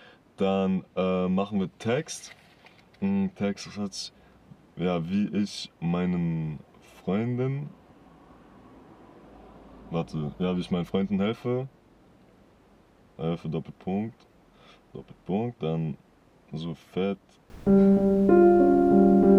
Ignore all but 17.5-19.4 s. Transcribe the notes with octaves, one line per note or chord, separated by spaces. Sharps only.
G3
G3
F4
C#4
G3
G3